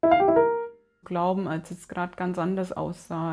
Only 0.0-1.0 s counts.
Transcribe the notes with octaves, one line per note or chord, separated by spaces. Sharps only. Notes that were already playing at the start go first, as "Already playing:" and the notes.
E4
F5
G4
E4
A#4